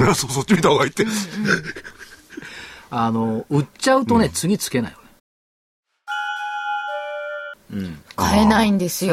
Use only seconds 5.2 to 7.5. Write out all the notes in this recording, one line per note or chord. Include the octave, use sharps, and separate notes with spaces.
G#5 F6 F#6 F#7
G#5
D5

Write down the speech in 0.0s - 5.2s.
それはそう、そっち見た方がいいって。あの、売っちゃうとね、次つけないよね。